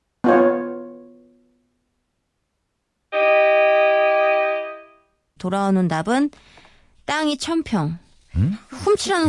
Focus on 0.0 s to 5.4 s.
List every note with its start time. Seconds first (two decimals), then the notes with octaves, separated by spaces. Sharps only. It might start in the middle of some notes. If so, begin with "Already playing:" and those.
0.24 B3 F4 C#5
3.12 E4 G4 D#5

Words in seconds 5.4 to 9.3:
돌아오는 답은 땅이 천평. 음? 훔치라는